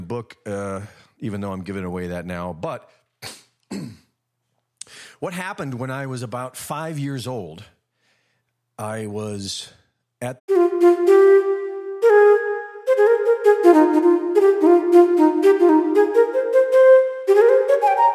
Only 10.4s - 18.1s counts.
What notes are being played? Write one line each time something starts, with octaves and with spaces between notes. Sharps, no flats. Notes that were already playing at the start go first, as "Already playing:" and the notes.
G4
F4
F4
G4
A#4
G#4
C5
G#4
A#4
A#4
G#4
F4
D#4
D#4
F4
G#4
G4
D#4
F4
F4
D#4
G4
F4
D#4
G#4
A#4
C5
C5
C5
G4
G#4
A#4
C5
C#5
G#5
G5
A#5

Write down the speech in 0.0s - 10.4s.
the book, uh, even though I'm giving away that now. But what happened when I was about five years old? I was at